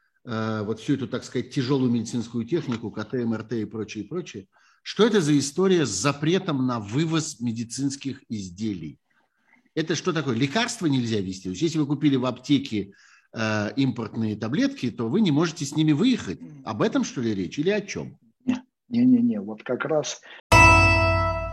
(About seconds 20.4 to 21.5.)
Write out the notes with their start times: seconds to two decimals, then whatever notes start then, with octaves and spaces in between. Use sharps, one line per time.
20.52 A1 F#2 B3 E4 E5 A#5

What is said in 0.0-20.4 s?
э, вот всю эту, так сказать, тяжелую медицинскую технику, КТ, МРТ и прочее, и прочее. Что это за история с запретом на вывоз медицинских изделий? Это что такое? Лекарства нельзя вести? То есть если вы купили в аптеке э, импортные таблетки, то вы не можете с ними выехать. Об этом, что ли, речь или о чем? Не-не-не, вот как раз,